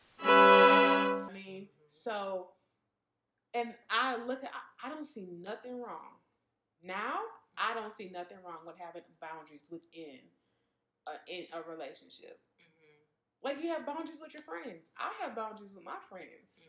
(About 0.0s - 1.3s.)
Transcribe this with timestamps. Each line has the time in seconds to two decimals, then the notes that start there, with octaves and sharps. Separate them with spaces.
0.24 G3 C#4 B4 C#5 E5 B5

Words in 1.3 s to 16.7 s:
I mean? Mhm. So, and I look at, I, I don't see nothing wrong. Now, I don't see nothing wrong with having boundaries within a, in a relationship. Mm-hmm. Like you have boundaries with your friends. I have boundaries with my friends,